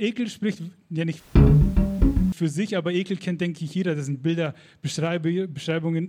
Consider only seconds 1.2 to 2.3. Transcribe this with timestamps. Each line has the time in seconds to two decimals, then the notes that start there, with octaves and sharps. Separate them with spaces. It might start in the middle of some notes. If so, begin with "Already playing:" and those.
1.35 C#2
1.47 D3
1.61 G3
1.76 G3
2.02 C#4
2.16 F#3